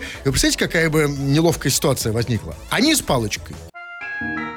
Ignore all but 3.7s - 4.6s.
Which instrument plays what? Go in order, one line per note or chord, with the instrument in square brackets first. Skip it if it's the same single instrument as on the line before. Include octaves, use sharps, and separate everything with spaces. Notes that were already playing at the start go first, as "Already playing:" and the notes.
[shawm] F5
[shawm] G#5 [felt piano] D7 E7
[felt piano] D#2
[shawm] A#4 [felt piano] E6 B6